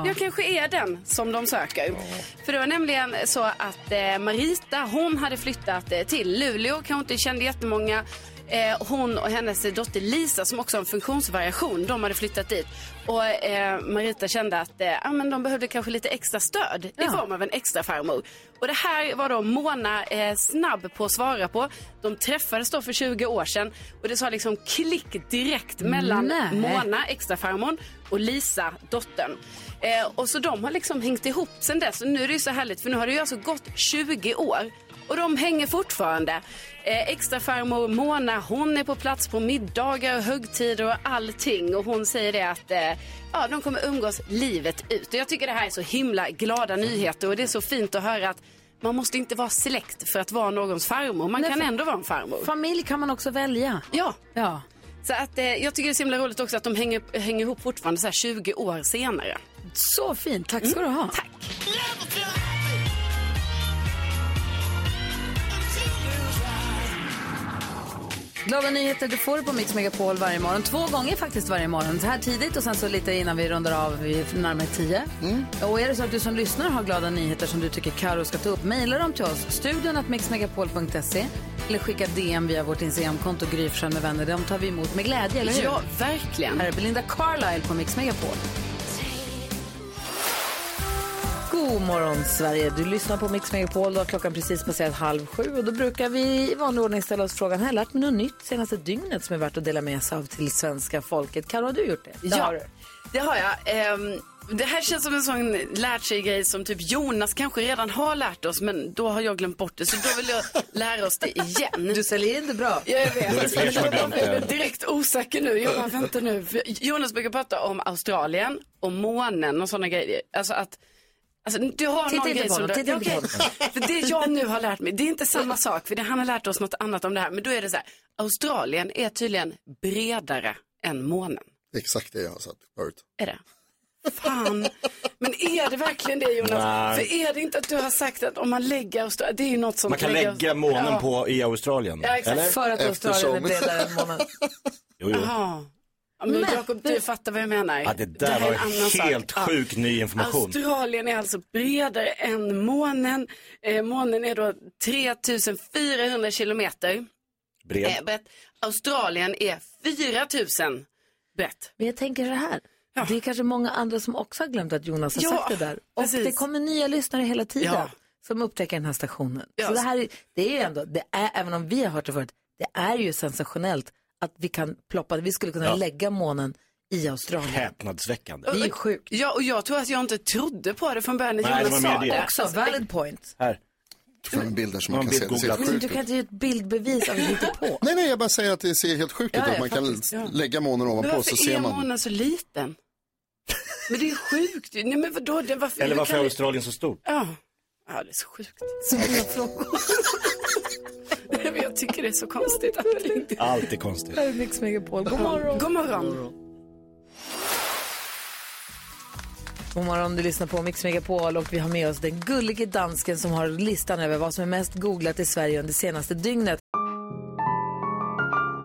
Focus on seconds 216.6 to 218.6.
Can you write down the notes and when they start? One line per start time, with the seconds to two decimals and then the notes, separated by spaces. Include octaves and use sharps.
216.74 G#3 D6
217.10 F1
217.39 A5
217.46 F1 B5
217.82 G#3 C#6
218.01 D6
218.19 C#2 F6
218.33 D6
218.37 F6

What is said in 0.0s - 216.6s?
Jag kanske är den som de söker. För det var nämligen så att eh, Marita, hon hade flyttat eh, till Luleå, kanske inte kände jättemånga. Eh, hon och hennes dotter Lisa som också har en funktionsvariation, de hade flyttat dit. Och eh, Marita kände att eh, ah, men de behövde kanske lite extra stöd i Ja. form av en extra farmor. Och det här var då Mona eh, snabb på att svara på. De träffades då för 20 år sedan och det sa liksom klick direkt mellan Nej. Mona, extra farmor och Lisa, dottern. Eh, och så de har liksom hängt ihop sen dess. Och nu är det ju så härligt för nu har det ju alltså gått 20 år. Och de hänger fortfarande. Eh, extra farmor Mona, hon är på plats på middagar högtider och allting. Och hon säger det att eh, ja, de kommer umgås livet ut. Och jag tycker det här är så himla glada nyheter och det är så fint att höra att man måste inte vara släkt för att vara någons farmor. Man Nej, kan ändå vara en farmor. Familj kan man också välja. Ja, Ja. så att, eh, jag tycker det är så himla roligt också att de hänger, hänger ihop fortfarande så här 20 år senare. Så fint. Tack ska du ha. Tack. Glada nyheter, du får på Mix Megapol varje morgon. Två gånger faktiskt varje morgon. Så här tidigt och sen så lite innan vi rundar av vid närmare tio. Och är det så att du som lyssnar har glada nyheter som du tycker Karo ska ta upp, mejla dem till oss. Studion att mixmegapol.se eller skicka DM via vårt Instagramkonto Gry Forssell med vänner. De tar vi emot med glädje, eller hur? Ja, verkligen. Här är Belinda Carlisle på Mix Megapol. God morgon Sverige, du lyssnar på Mix Megapol. Då har klockan precis passerat halv sju och då brukar vi i vanlig ordning ställa oss frågan, har jag lärt mig något nytt senaste dygnet som är värt att dela med sig av till svenska folket? Karo, har du gjort det? Det har Ja, du. det har jag. Ehm, Det här känns som en sån lärt sig-grej som typ Jonas kanske redan har lärt oss, men då har jag glömt bort det. Så då vill jag lära oss det igen. Du säljer in det bra. Ja, jag vet. Har. Jag är direkt osäker nu. Jag bara, vänta nu. Jonas brukar prata om Australien och månen och sådana grejer. Alltså att Alltså, du har Titta någon inte grej på som honom, du... titta inte på Okej. För det jag nu har lärt mig, det är inte samma sak. För det, han har lärt oss något annat om det här. Men då är det så här, Australien är tydligen bredare än månen. Exakt det jag har sagt förut. Är det? Fan. Men är det verkligen det Jonas? Nej. För är det inte att du har sagt att om man lägger Australien, det är ju något som Man kan lägga månen på i Australien. Ja, exakt. Eller? För att Australien är bredare än månen. Jo, jo. Ja, men Jakob, du fattar vad jag menar. Ja, det där här är var en annan sak. helt Ja. sjuk ny information. Australien är alltså bredare än månen. Eh, månen är då 3400 kilometer Bred. eh, brett. Australien är 4000 brett. Men jag tänker så här. Det är kanske många andra som också har glömt att Jonas har Ja, sagt det där. Och precis. det kommer nya lyssnare hela tiden Ja. som upptäcker den här stationen. Ja. Så det här är, det är ju ändå, det är, även om vi har hört det förut, det är ju sensationellt att vi kan ploppa, vi skulle kunna Ja. lägga månen i Australien. Häpnadsväckande. Det är ju sjukt. Ja, och jag tror att jag inte trodde på det från början när Nej, det Jonas var sa det. Också, valid point. Här. Fram bilder som Man man kan se. Det ser Men du kan inte ge ett bildbevis av att på. Nej, nej, jag bara säger att det ser helt sjukt ut. Ja, att man kan faktiskt, ja. lägga månen ovanpå så varför ser är man. månen så liten? Men det är ju sjukt. ju. Nej, men vadå? Det, varför, Eller varför kan är Australien så stort? Ja. ja, det är så sjukt. Så många frågor. Jag tycker det är så konstigt. Allt är konstigt. Här är Mix Megapol. God morgon. God morgon. God morgon, du lyssnar på Mix Megapol och vi har med oss den gullige dansken som har listan över vad som är mest googlat i Sverige under senaste dygnet.